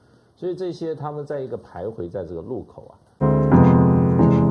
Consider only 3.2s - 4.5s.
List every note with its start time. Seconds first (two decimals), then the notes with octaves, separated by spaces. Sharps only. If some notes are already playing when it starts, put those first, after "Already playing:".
Already playing: D2 D3 G#3 C4 E4
3.52 F2 C3 G#3 B3
4.19 E2 C3 E3 G#3